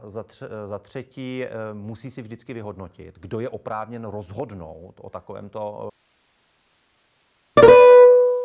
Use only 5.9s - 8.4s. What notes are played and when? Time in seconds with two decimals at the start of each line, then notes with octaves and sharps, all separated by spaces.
7.57 D5
7.63 A#4
7.68 B4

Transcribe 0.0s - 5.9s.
za, tř- za třetí eh, musí si vždycky vyhodnotit, kdo je oprávněn rozhodnout o takovémto